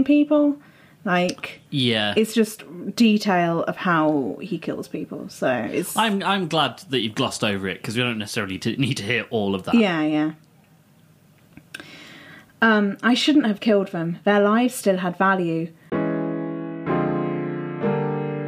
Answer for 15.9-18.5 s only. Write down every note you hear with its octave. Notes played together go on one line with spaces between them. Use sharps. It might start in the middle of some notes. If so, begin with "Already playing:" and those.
E3 G#3 C#4
D3 F3 G#3 C4 F4
D3 G3 A#3 D4